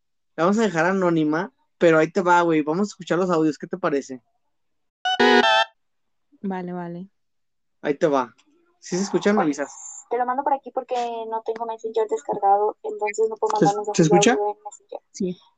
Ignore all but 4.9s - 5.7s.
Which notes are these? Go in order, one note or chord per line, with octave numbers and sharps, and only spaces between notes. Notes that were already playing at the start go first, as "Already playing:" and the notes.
F#5
B3 F#4 G#4 A#4
E5 G5 A5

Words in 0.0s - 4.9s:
La vamos a dejar anónima, pero ahí te va, güey. Vamos a escuchar los audios. ¿Qué te parece?